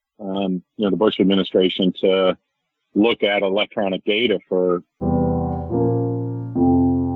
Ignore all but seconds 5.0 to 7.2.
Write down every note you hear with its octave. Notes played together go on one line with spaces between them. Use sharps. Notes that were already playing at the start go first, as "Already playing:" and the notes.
Already playing: E2 C3 E3 G3 C4
A#2 F3 A#3 C#4
F2 C3 F3